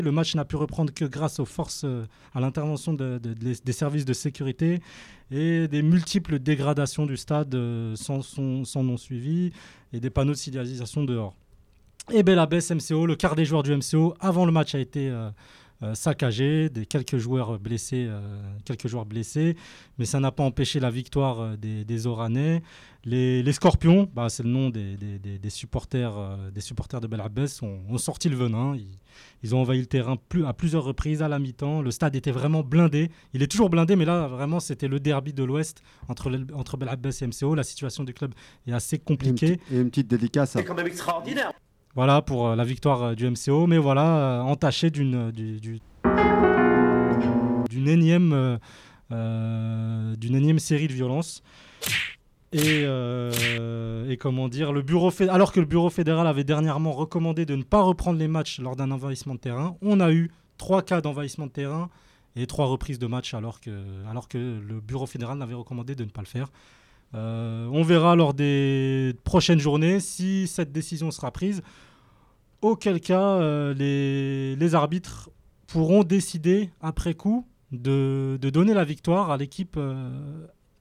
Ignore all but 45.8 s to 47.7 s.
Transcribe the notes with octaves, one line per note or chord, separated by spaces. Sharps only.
B1 G4
G#4
B1
G#4
B1 F#4
B2 F4
B2
B2
A#2
A#2